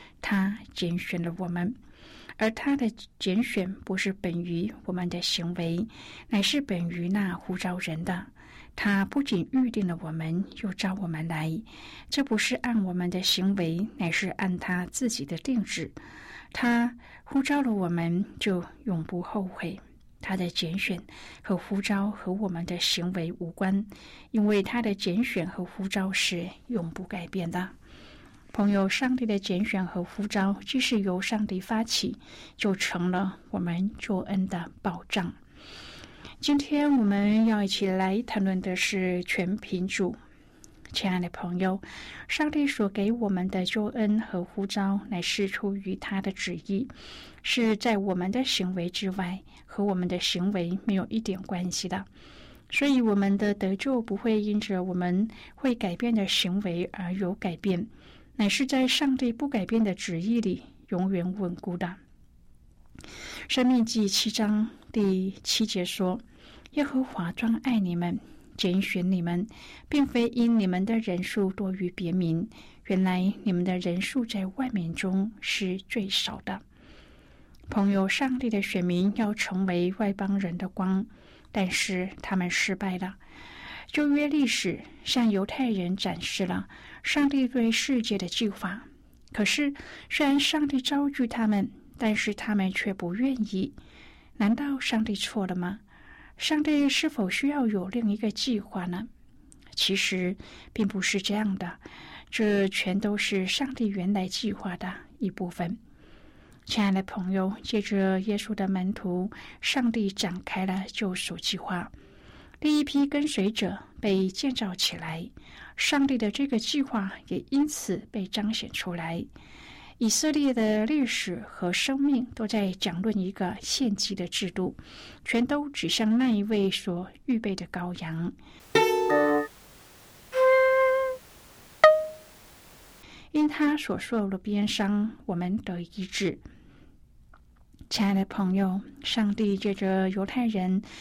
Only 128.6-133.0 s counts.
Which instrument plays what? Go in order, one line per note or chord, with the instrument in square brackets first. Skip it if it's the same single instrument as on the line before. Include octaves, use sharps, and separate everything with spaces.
[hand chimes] F#4 A#4 [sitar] A4
[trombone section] D3 [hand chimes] D#6 A6 A#6
[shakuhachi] C5
[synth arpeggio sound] D#5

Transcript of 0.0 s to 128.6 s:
他拣选了我们。而他的拣选不是本于我们的行为，乃是本于那呼召人的。他不仅预定了我们，又召我们来，这不是按我们的行为，乃是按他自己的定制。他呼召了我们，就永不后悔。他的拣选和呼召和我们的行为无关，因为他的拣选和呼召是永不改变的。朋友，上帝的拣选和呼召，既是由上帝发起，就成了我们救恩的保障。今天我们要一起来谈论的是全品主。亲爱的朋友，上帝所给我们的救恩和呼召，乃是出于他的旨意，是在我们的行为之外，和我们的行为没有一点关系的。所以，我们的得救不会因着我们会改变的行为而有改变，乃是在上帝不改变的旨意里永远稳固的。生命记七章第七节说：“耶和华专爱你们。”拣选你们，并非因你们的人数多于别民。原来你们的人数在外面中是最少的。朋友，上帝的选民要成为外邦人的光，但是他们失败了。旧约历史向犹太人展示了上帝对世界的计划。可是，虽然上帝招聚他们，但是他们却不愿意。难道上帝错了吗？上帝是否需要有另一个计划呢？其实并不是这样的，这全都是上帝原来计划的一部分。亲爱的朋友，借着耶稣的门徒，上帝展开了救赎计划，第一批跟随者被建造起来，上帝的这个计划也因此被彰显出来。以色列的历史和生命都在讲论一个献祭的制度，全都指向那一位所预备的羔羊，